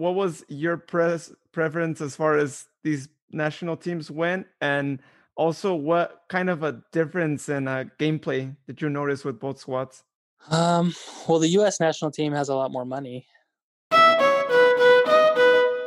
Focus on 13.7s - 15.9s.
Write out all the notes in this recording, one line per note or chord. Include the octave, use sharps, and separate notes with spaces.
E5
C#5
B4
B4
D#5
B4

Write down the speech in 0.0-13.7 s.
what was your press preference as far as these national teams went, and also what kind of a difference in uh, gameplay did you notice with both squads? Um, well, the U.S. national team has a lot more money,